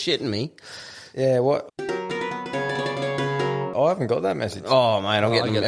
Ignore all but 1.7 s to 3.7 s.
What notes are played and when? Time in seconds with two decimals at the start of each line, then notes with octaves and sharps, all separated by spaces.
1.79 G4
1.89 F#3 A#4
2.10 B3 A#4
2.21 B4
2.31 B3
2.46 B4
2.53 C#3 C#5
2.69 D5
2.75 B3 C#5
2.86 D5
2.97 C#3
3.02 C#5
3.18 C#3 B4
3.39 F#3 A#4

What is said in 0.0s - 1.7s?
shitting me. Yeah, what?